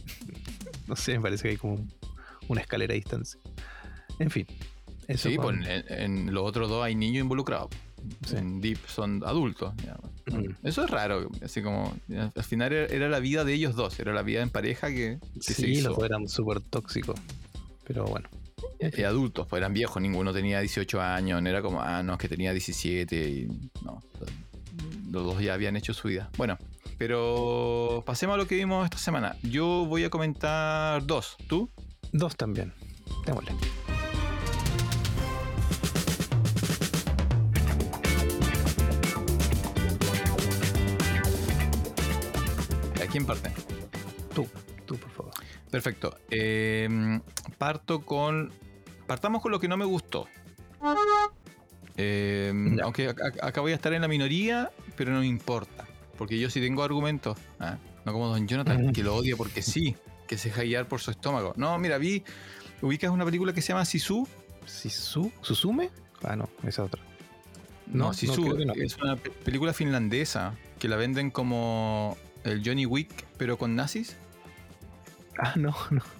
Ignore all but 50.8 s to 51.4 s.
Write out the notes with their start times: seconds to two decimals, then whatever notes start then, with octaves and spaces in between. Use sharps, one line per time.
50.83 D4
50.94 G#4
51.06 G#4